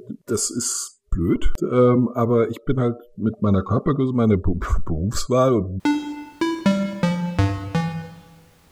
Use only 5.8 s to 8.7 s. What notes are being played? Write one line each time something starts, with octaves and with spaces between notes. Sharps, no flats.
D4
E4
G3
F3
G2
E3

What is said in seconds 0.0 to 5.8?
das ist blöd, ähm, aber ich bin halt mit meiner Körpergröße, meiner Bu- Berufswahl und